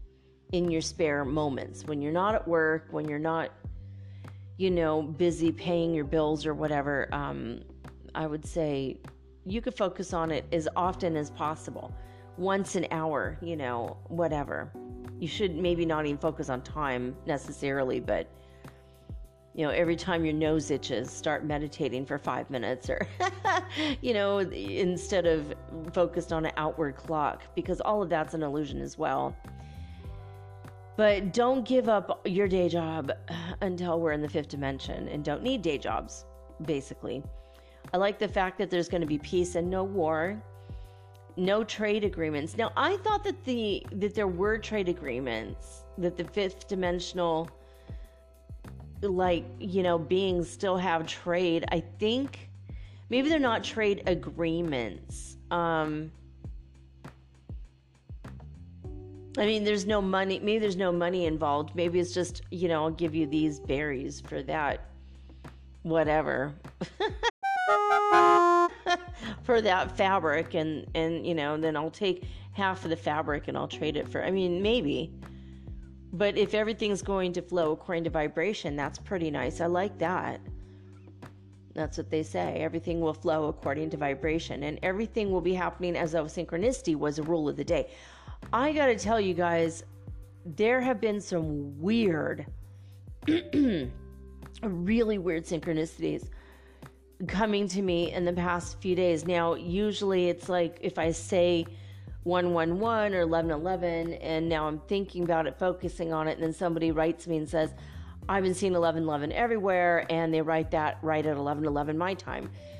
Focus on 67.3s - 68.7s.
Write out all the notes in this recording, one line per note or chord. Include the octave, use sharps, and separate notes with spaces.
G5
F#5
G#4 D#5 F5
F5 G5
F4 F#5 G#5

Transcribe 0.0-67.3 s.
in your spare moments when you're not at work, when you're not, you know, busy paying your bills or whatever. Um, I would say you could focus on it as often as possible, once an hour, you know, whatever. You should maybe not even focus on time necessarily, but you know, every time your nose itches, start meditating for five minutes or, you know, instead of focused on an outward clock, because all of that's an illusion as well. But don't give up your day job until we're in the fifth dimension and don't need day jobs, basically. I like the fact that there's going to be peace and no war, no trade agreements. Now, I thought that the that there were trade agreements, that the fifth dimensional like you know beings still have trade i think maybe they're not trade agreements um i mean there's no money maybe there's no money involved maybe it's just you know i'll give you these berries for that whatever